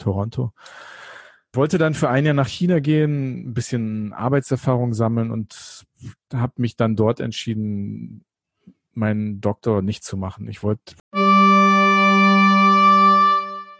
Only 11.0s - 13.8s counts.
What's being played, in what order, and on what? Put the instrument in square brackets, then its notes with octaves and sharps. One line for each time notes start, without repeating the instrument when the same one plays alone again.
[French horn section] G3 [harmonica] D5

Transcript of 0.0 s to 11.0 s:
Toronto. Wollte dann für ein Jahr nach China gehen, ein bisschen Arbeitserfahrung sammeln und habe mich dann dort entschieden, meinen Doktor nicht zu machen. Ich wollte,